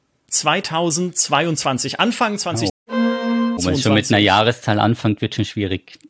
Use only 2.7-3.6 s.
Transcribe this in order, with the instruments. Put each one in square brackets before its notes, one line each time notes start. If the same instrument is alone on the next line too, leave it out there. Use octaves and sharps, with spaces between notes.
[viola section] A#3 [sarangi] C5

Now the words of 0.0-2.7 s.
2022, Anfang 2022.